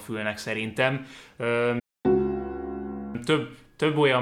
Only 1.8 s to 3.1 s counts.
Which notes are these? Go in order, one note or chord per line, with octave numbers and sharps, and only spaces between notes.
C#2 F#4